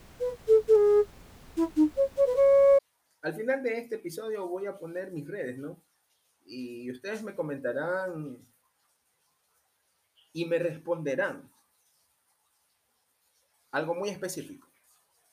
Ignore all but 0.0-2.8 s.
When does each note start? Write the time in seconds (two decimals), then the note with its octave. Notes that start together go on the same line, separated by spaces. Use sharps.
0.20 B4
0.47 A4
0.68 A4
0.75 G#4
1.57 E4
1.76 D#4
1.96 C#5
2.17 C#5
2.26 B4
2.35 C#5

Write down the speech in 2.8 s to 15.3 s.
al final de este episodio voy a poner mis redes, ¿no? Y ustedes me comentarán y me responderán algo muy específico.